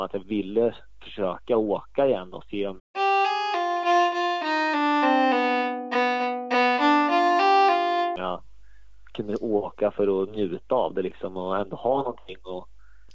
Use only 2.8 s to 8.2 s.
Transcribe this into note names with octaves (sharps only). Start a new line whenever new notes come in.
G4
G#4
F4
F4
F4
D#4
D4
C4
B3
B3
B3
D4
F4
G4
F4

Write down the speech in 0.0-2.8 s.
att jag ville försöka åka igen och se om